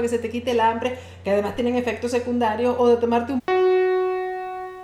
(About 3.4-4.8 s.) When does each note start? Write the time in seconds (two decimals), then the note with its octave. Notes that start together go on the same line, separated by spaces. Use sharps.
3.48 F#4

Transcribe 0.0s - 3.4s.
que se te quite el hambre, que además tienen efectos secundarios, o de tomarte un